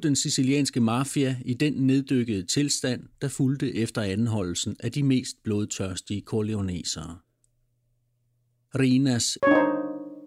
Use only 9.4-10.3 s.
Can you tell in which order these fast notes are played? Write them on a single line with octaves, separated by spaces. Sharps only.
C#5 D4 D#4 C5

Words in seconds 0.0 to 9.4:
den sicilianske mafia i den neddykkede tilstand, der fulgte efter anholdelsen af de mest blodtørstige corleonesere. Rinas